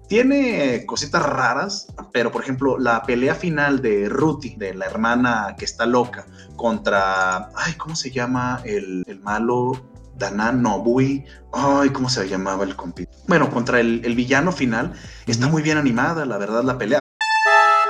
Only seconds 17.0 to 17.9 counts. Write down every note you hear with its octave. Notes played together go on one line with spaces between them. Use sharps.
A5
G#4 E5